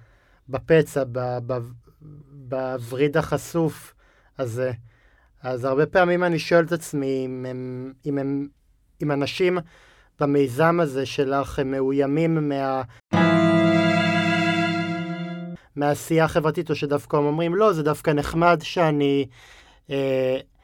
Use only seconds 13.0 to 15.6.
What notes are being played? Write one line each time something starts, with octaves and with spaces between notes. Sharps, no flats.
G#2 E3 F3 E4 E5 F5 G#5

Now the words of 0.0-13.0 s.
בפצע, בווריד החשוף הזה. אז הרבה פעמים אני שואל את עצמי אם, הם, אם, הם, אם אנשים במיזם הזה שלך הם מאוימים מה,